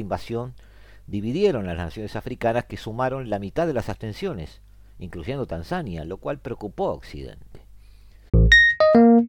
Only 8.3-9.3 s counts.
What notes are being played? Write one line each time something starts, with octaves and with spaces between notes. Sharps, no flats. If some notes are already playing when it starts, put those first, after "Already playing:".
A1
A#6
D#5
A#3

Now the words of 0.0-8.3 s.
invasión dividieron a las naciones africanas que sumaron la mitad de las abstenciones, incluyendo Tanzania, lo cual preocupó a Occidente.